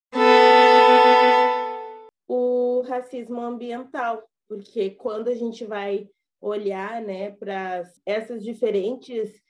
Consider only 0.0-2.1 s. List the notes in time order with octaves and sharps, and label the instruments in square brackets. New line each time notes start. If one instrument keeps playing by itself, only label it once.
[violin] B3 A4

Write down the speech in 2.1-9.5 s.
o racismo ambiental, porque quando a gente vai olhar né, para essas diferentes